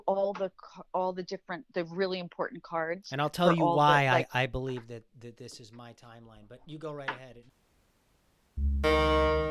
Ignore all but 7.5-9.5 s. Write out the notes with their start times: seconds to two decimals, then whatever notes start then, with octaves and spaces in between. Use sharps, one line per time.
8.57 C#2
8.84 D#3